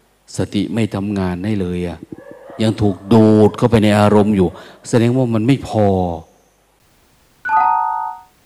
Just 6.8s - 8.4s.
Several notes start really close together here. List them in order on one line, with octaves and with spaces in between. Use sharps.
F#6 A5 D#6 F#5 A#5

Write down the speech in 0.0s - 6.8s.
สติไม่ทำงานได้เลยอะยังถูกดูดเข้าไปในอารมณ์อยู่แสดงว่ามันไม่พอ